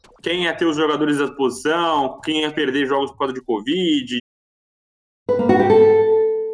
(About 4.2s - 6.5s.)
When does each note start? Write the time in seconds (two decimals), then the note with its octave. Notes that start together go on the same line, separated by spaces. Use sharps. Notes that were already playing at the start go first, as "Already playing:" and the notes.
5.29 B4
5.39 A#3
5.49 F#4
5.59 G4
5.70 A4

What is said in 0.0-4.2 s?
Quem ia ter os jogadores à disposição, quem ia perder jogos por causa de Covid,